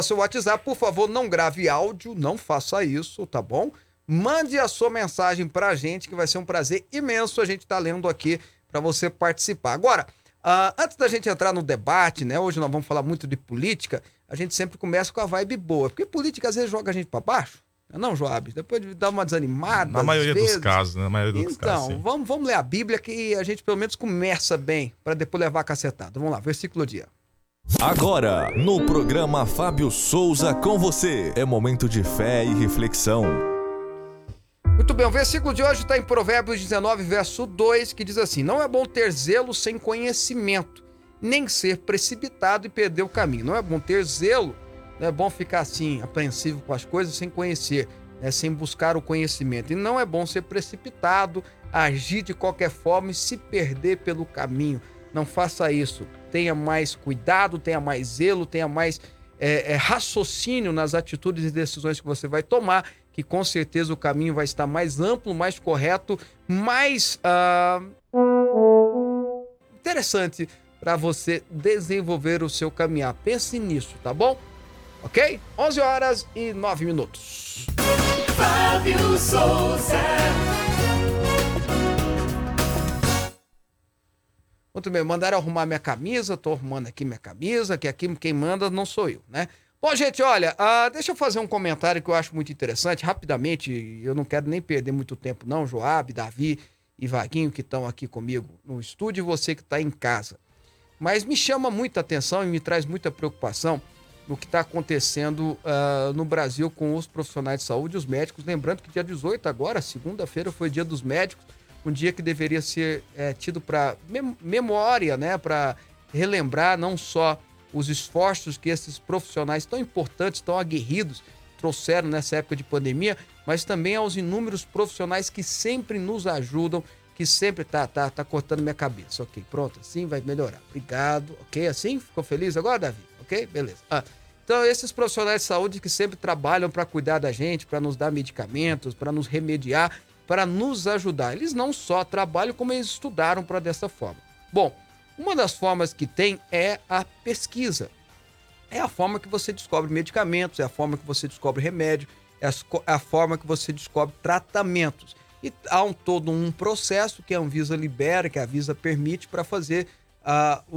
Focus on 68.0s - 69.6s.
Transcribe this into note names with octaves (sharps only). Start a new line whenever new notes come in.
B3
A3
B3